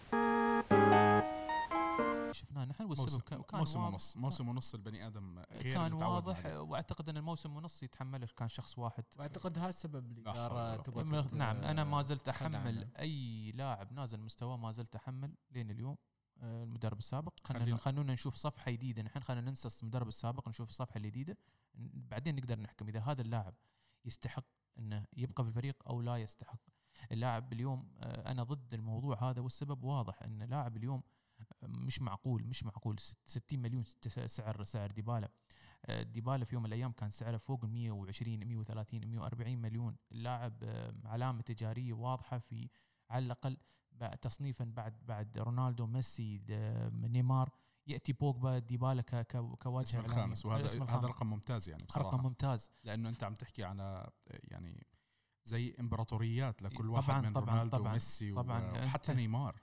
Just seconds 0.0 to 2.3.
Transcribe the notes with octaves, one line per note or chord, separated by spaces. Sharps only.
A#3 G#4
G#2 G3 C#4 G4 G#4
D#4 F#5 A5
A#5
E4 G#5 C6
A#3 D4